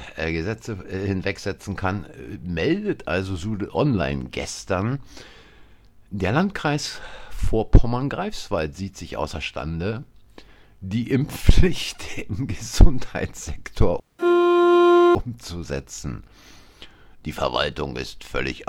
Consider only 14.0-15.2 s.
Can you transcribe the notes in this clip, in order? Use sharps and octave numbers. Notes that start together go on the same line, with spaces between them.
F4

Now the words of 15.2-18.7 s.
umzusetzen. Die Verwaltung ist völlig